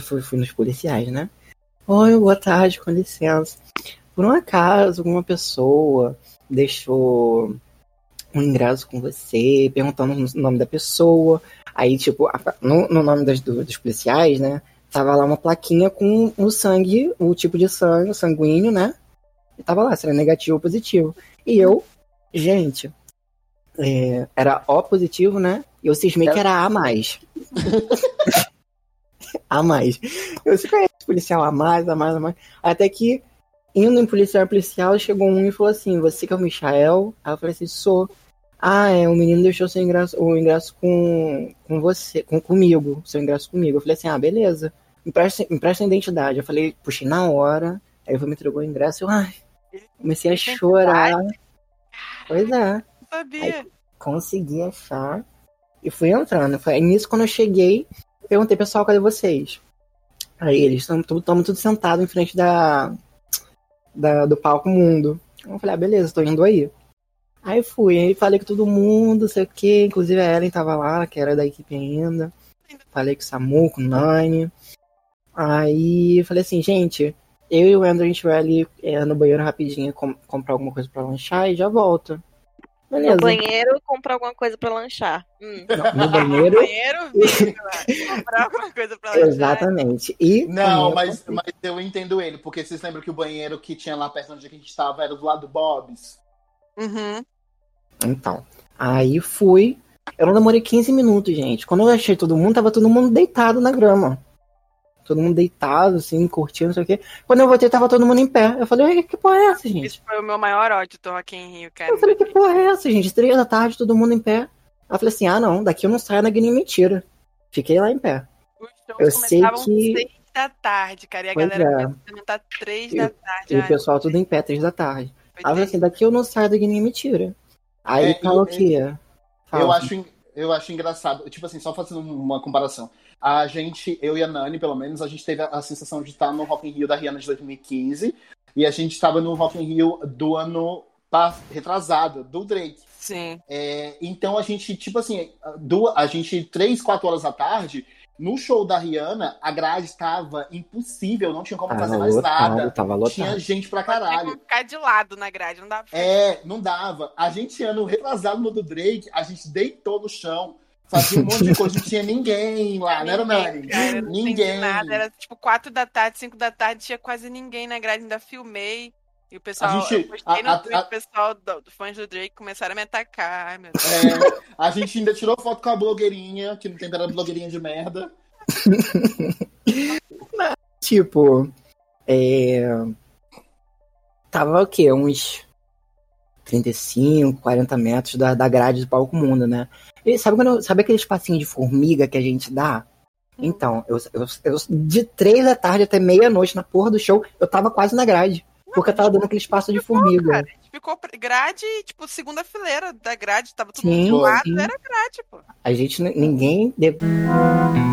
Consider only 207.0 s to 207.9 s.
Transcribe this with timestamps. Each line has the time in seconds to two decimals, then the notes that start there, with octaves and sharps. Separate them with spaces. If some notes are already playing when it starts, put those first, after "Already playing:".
Already playing: E3 G#3
207.24 F3 B3 F4
207.76 B2